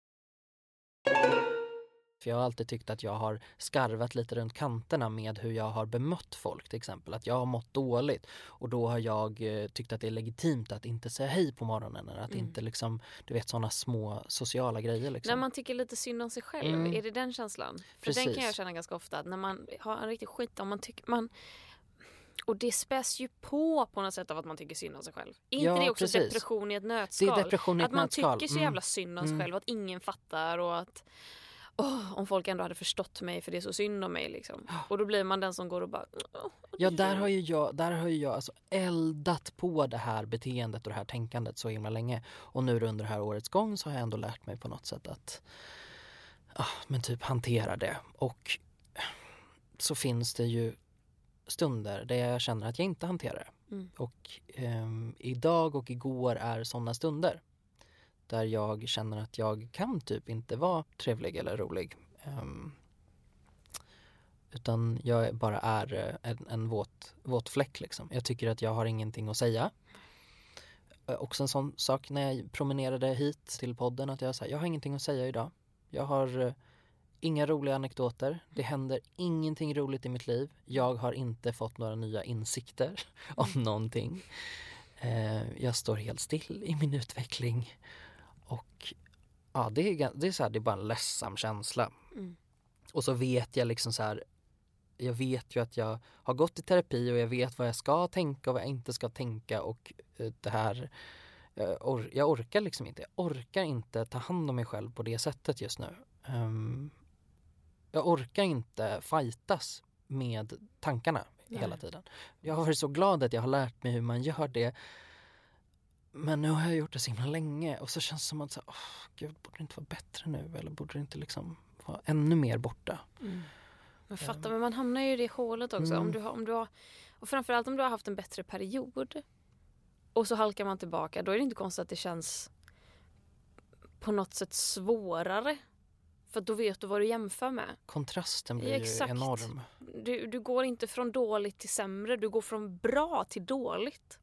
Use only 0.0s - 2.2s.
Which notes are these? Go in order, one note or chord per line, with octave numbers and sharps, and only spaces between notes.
C#5
A5
B4
A#4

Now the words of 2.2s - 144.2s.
För jag har alltid tyckt att jag har skarvat lite runt kanterna med hur jag har bemött folk till exempel. Att jag har mått dåligt och då har jag eh, tyckt att det är legitimt att inte säga hej på morgonen. Eller att inte liksom, du vet sådana små sociala grejer liksom. När man tycker lite synd om sig själv, Mm. är det den känslan? För Precis. den kan jag känna ganska ofta, när man har en riktig skit om man tycker man och det späs ju på på något sätt av att man tycker synd om sig själv. Är inte Ja, det också precis. depression i ett nötskal? Det är depression i ett att man nötskal. tycker så Mm. jävla synd om sig Mm. själv, att ingen fattar och att åh, om folk ändå hade förstått mig för det är så synd om mig liksom. Och då blir man den som går och bara åh, Ja, där har ju jag, där har ju jag alltså eldat på det här beteendet och det här tänkandet så himla länge. Och nu under det här årets gång så har jag ändå lärt mig på något sätt att ah, men typ hantera det. Och så finns det ju stunder där jag känner att jag inte hanterar det. Mm. Och ehm, idag och igår är sådana stunder. Där jag känner att jag kan typ inte vara trevlig eller rolig. Ehm, Utan jag bara är eh, en, en våt, våt fläck liksom. Jag tycker att jag har ingenting att säga. Eh, Också en sån sak när jag promenerade hit till podden att jag sa jag har ingenting att säga idag. Jag har eh, inga roliga anekdoter. Det händer ingenting roligt i mitt liv. Jag har inte fått några nya insikter om någonting. Eh, jag står helt still i min utveckling. Och ja, det är, det är, så här, det är bara en ledsam känsla. Mm. Och så vet jag liksom så här jag vet ju att jag har gått i terapi och jag vet vad jag ska tänka och vad jag inte ska tänka och eh, det här jag, or- jag orkar liksom inte, jag orkar inte ta hand om mig själv på det sättet just nu. Ehm, jag orkar inte fightas med tankarna hela Nej. tiden. Jag har varit så glad att jag har lärt mig hur man gör det. Men nu har jag gjort det så himla länge och så känns det som att så, åh, gud, borde det inte vara bättre nu eller borde det inte liksom vara ännu mer borta? Men fattar, men man hamnar ju i det hålet också. Mm. Om du har, om du har, och framförallt om du har haft en bättre period och så halkar man tillbaka, då är det inte konstigt att det känns på något sätt svårare. För då vet du vad du jämför med. Kontrasten blir Exakt. ju enorm. Du, du går inte från dåligt till sämre, du går från bra till dåligt.